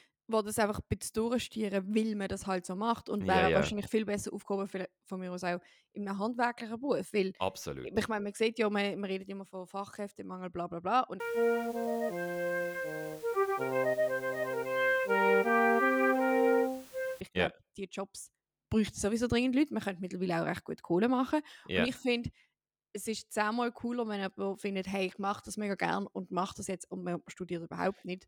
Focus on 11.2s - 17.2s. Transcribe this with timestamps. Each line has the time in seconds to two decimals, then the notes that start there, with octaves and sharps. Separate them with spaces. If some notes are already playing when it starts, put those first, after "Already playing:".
Already playing: A#4
11.36 A#3
11.73 A#3 C5
11.85 D#5
11.98 D#5
12.10 F3 C5
12.84 D#3
13.21 A#4
13.33 G4
13.46 G4
13.58 C3 A#4
13.71 C5
13.83 D#5
13.96 C3 D#5
14.08 C5
14.20 C5
14.33 D#5
14.43 C5
14.53 A#4
14.63 C5
15.07 G3 A#4
15.44 A#3 G4
15.81 C4
16.13 C5
16.18 A#4
16.92 C5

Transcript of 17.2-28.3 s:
ich Ja. glaube, die Jobs bräuchten sowieso dringend Leute, man könnte mittlerweile auch recht gut Kohle machen Ja. und ich finde, es ist zehnmal cooler, wenn jemand findet, hey, ich mache das mega gern und mache das jetzt und man studiert überhaupt nicht.